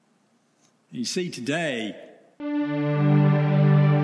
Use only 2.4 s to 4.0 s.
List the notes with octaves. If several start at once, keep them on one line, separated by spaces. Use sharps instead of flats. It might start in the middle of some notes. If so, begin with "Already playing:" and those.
Already playing: D4
D3
G3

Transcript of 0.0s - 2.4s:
And you see, today,